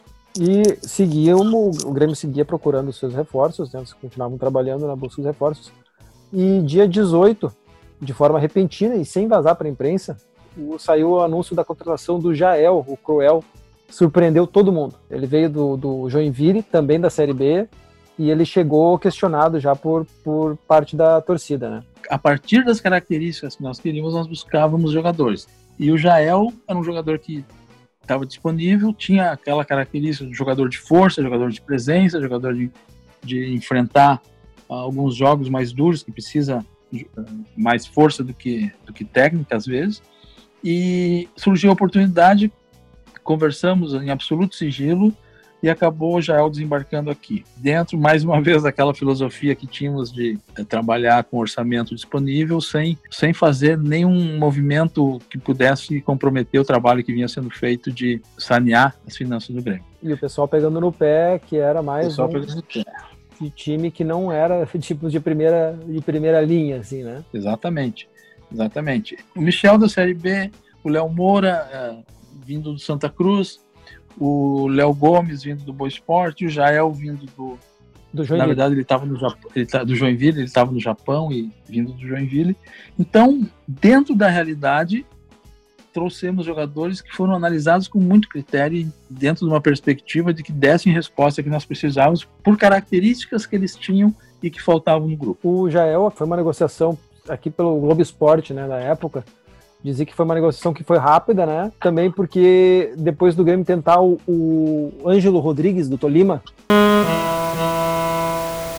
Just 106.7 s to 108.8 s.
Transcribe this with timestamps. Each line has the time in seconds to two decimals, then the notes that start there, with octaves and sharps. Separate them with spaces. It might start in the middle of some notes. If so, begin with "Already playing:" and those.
Already playing: G#3
107.06 E3
107.56 E3